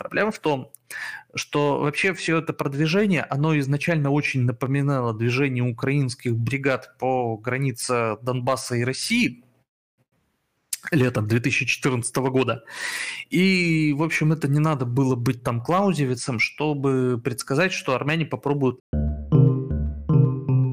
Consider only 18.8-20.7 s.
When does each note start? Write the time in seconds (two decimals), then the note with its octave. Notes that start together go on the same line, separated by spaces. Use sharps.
18.93 D2
19.32 C3 D#3
19.71 D2
20.10 C3 D#3
20.49 C3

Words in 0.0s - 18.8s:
Проблема в том, что вообще все это продвижение, оно изначально очень напоминало движение украинских бригад по границе Донбасса и России летом 2014 года. И, в общем, это не надо было быть там Клаузевицем, чтобы предсказать, что армяне попробуют